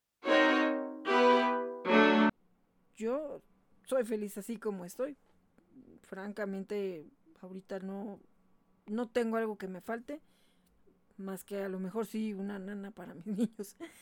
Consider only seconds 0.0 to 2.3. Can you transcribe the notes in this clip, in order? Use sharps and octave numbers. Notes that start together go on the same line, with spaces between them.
C4 D#4 F#4 A#4 C#5
B3 E4 G4 B4
F#3 A3 D4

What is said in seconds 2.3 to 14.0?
Yo soy feliz así como estoy. Francamente, ahorita no, no tengo algo que me falte, más que a lo mejor sí una nana para mis niños.